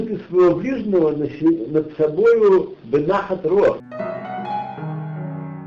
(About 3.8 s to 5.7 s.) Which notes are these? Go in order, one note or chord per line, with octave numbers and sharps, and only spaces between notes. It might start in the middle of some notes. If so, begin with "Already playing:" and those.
Already playing: B2
D#5
C2 E5
F#5
C2
G#5
G5
D#3
F#2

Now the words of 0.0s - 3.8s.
ты своего ближнего над собою бенахат руах?